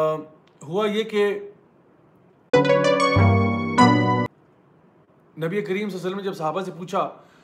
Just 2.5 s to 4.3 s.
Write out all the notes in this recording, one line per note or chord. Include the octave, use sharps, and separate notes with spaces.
D3 F#3 C#4 B4
B4
C#5
D5
C#6
G2 E3 G3 A#3
A#2 F#3 B3 D4 B5